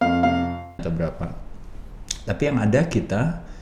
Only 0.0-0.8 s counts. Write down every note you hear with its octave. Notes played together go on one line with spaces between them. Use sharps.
F2 F5
C3 F5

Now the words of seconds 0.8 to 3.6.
atau berapa. Tapi yang ada kita